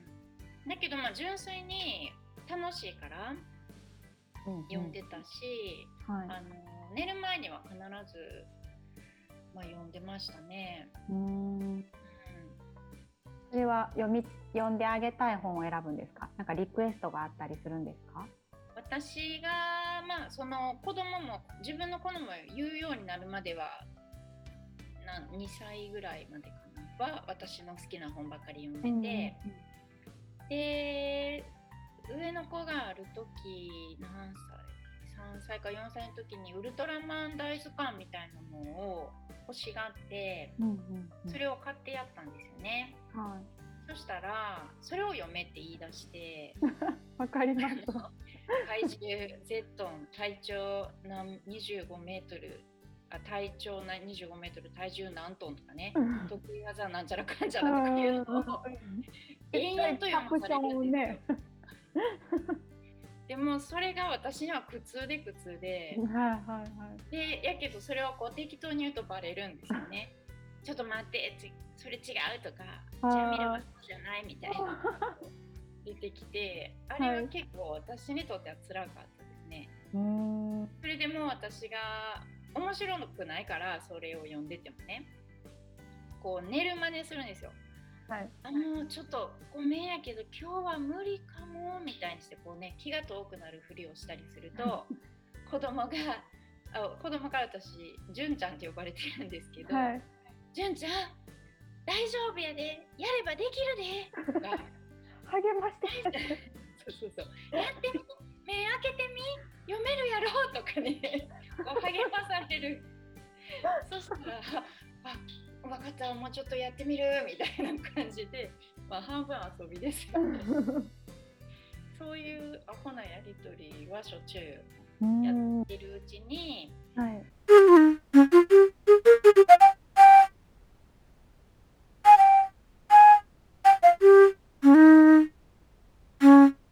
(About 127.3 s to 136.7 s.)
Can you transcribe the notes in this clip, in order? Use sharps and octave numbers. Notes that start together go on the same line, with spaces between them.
G#4
G4
F4
D#4
C#4
F4
G4
G#4
A#4
G#4
G4
F5
G5
G5
G#5
G5
G#5
G5
F5
G4
C#4
D#4
C#4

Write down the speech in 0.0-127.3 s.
だけどまあ純粋に楽しいから読んでたし、はい。あの寝る前には必ず、まあ、読んでましたね。うん。うんそれは読み読んであげたい本を選ぶんですか？なんかリクエストがあったりするんですか？私がまあその子供も自分の子供も言うようになるまでは な2歳ぐらいまでか なは私の好きな本ばかり読んでて、で上の子がある時何歳 3歳か4歳の時にウルトラマン大図鑑みたいなのを 欲しがってうんうんうん。それを買ってやったんですよね。はそしたらそれを読めって言い出して。い。わかります。体重 Z 体長何25メートル あ体長な25メートル体重何トンとかね 得意技なんちゃらかんちゃらとかいうのを延々と読まされるんですよ。でもそれが私には苦痛で苦痛ではいはいはい。でやけどそれをこう適当に言うとバレるんですよね。ちょっと待ってつそれ違うとかじゃあ見ればそうじゃないみたいな出てきてあれは結構私にとっては辛かったですね。うん。それでもう私が面白くないからそれを読んでてもねこう寝る真似するんですよ。はい。あのちょっとごめんやけど今日は無理かもみたいにしてこうね気が遠くなるふりをしたりすると子供があ子供から私純ちゃんって呼ばれてるんですけどはい。「純ちゃん大丈夫やでやればできるで」と か励まして。そうそうそう。やってみ、目開けてみ、読めるやろとかね、こう励まされる。そしたら、あ、分かった、もうちょっとやってみるみたいな感じで、まあ半分遊びですよね。そういうアホなやりとりはしょっちゅううん。やはってるうちに、い。